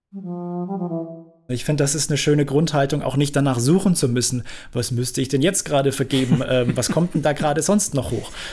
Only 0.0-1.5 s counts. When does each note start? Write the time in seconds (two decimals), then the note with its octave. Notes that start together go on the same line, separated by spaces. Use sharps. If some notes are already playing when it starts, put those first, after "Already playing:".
0.12 G3
0.22 F3
0.66 G3
0.78 F3
0.89 E3